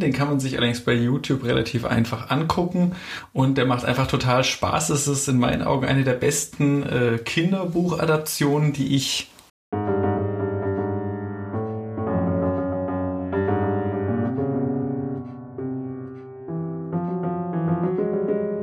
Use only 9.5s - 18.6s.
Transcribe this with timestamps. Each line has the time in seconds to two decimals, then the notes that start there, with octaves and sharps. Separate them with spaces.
9.73 G#2
9.87 G2
10.03 G#2
10.17 G#2
10.40 G2
10.62 G2
10.78 G#2
11.53 A2
11.97 A2
12.07 F#2
12.13 F2
12.27 F#2
12.42 F#2
12.58 F#2
12.72 F#2
12.88 F#2
13.33 G2
13.48 G#2
13.63 G2
13.93 G2
14.08 A#2
14.23 C3
14.38 C#3
14.53 B2
15.58 C3
16.48 E3
16.93 F3
17.08 F#3
17.23 F3
17.53 E3
17.68 F3
17.83 F#3
17.98 G#3
18.13 G3
18.28 G#3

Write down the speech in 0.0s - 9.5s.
Den kann man sich allerdings bei YouTube relativ einfach angucken und der macht einfach total Spaß. Es ist in meinen Augen eine der besten äh, Kinderbuchadaptionen, die ich,